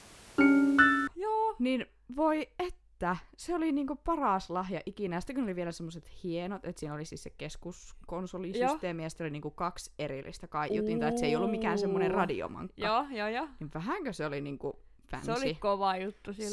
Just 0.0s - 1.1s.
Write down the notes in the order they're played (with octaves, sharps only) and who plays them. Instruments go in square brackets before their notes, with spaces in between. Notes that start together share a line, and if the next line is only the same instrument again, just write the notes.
[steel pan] C#4 D4 G4 [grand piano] F6 C#7
[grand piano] E6 F#6 A6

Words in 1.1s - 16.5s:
Joo. Niin voi että, se oli niinku paras lahja ikinä. Sitten kun oli vielä semmoiset hienot, että siinä oli siis se keskuskonsolisysteemi ja sitten oli niinku kaksi erillistä kaiutinta, että se ei ollut mikään semmoinen radiomankka. Joo, joo, joo. Niin vähänkö se oli niinku fancy. Se oli kova juttu silloin.